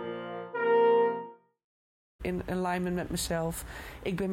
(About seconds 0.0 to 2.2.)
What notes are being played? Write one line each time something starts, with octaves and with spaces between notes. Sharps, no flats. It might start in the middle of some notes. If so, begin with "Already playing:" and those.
Already playing: A#2 F3 A#3
C3 F3 A#3 A#4